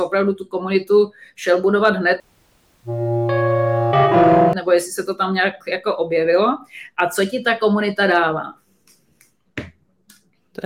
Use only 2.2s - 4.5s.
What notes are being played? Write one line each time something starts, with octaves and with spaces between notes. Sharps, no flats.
A#2
C#5
C#3 G4 D#5
E3 F#3 E4 F4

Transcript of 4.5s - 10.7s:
nebo jestli se to tam nějak jako objevilo a co ti ta komunita dává? To